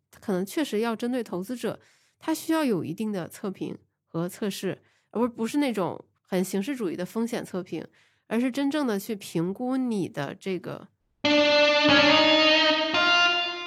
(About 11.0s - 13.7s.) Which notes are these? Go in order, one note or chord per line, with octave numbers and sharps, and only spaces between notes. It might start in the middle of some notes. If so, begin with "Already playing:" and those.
D4
C#4
D4
D#4
F4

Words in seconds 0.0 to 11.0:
可能确实要针对投资者，他需要有一定的测评和测试，而不不是那种很形式主义的风险测评，而是真正的去评估你的这个。